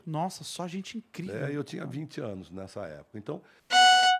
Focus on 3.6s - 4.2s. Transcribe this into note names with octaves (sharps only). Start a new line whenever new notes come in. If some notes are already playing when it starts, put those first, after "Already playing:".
F#5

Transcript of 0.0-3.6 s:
Nossa, só gente incrível. É, eu tinha 20 anos nessa época. Então,